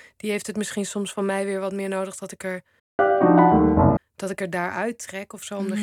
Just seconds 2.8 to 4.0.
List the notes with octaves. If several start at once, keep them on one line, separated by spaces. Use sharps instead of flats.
G4 D5 F5 F#6
F3 D4 D#4 F#4
F#5 A5 B5
D#2 G3 A3
F#1 C2